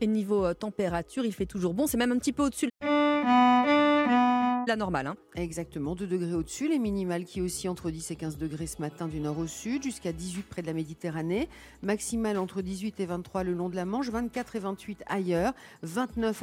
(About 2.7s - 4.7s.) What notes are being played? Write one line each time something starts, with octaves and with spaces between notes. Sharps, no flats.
D4
B3
D4
B3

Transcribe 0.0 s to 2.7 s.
Et niveau euh, température, il fait toujours bon, c'est même un petit peu au-dessus de